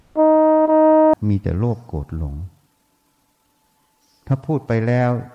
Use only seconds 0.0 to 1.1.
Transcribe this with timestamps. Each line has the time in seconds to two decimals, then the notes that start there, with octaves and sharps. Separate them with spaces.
0.18 D#4
0.68 D#4